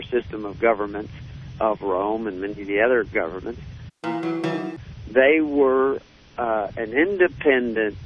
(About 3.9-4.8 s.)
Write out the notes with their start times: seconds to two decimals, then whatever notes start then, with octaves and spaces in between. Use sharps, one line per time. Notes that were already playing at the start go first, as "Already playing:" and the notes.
4.04 A#2 E3
4.23 E3 F#3
4.43 E3 F#3
4.53 D#3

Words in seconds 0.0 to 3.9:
or system of governments of Rome and many of the other governments.